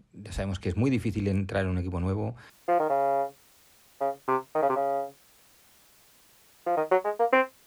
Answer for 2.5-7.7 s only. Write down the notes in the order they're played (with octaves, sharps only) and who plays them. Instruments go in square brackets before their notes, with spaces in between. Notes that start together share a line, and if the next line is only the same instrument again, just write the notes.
[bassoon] F3
D#3
C#3
C#3
C3
D#3
C#3
C3
C#3
F3
D#3
F#3
G#3
A#3
C4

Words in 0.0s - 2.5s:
Ya sabemos que es muy difícil entrar en un equipo nuevo,